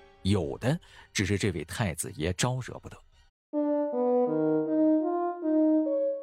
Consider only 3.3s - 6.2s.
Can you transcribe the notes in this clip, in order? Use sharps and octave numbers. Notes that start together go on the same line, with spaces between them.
D4
B3
D#3
D#4
F4
D#4
C#5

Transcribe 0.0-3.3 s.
有的只是这位太子爷招惹不得。